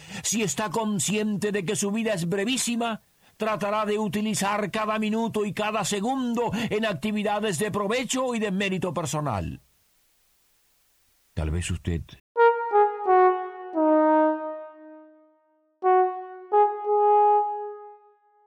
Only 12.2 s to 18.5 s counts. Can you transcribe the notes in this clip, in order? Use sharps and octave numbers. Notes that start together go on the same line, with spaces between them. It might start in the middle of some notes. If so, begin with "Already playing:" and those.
A#4
G#4
F#4
D#4
F#4
G#4
G#4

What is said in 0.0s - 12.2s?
Si está consciente de que su vida es brevísima, tratará de utilizar cada minuto y cada segundo en actividades de provecho y de mérito personal. Tal vez usted